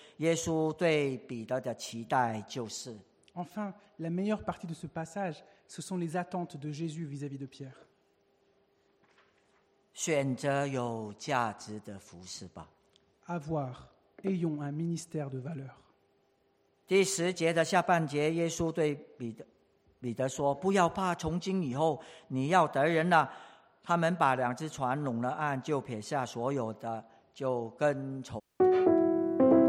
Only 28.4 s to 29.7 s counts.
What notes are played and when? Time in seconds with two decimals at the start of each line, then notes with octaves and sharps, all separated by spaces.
28.60 F#4
28.86 E4
29.40 C4
29.51 E4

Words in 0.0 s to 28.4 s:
耶稣对彼得的期待，就是。Enfin, la meilleure partie de ce passage, ce sont les attentes de Jésus vis-à-vis de Pierre. 选择有价值的服饰吧。Avoir, ayons un ministère de valeur. 第十节的下半节，耶稣对彼得彼得说：“不要怕，从今以后你要得人了。”他们把两只船拢了岸，就撇下所有的，就跟从了耶稣。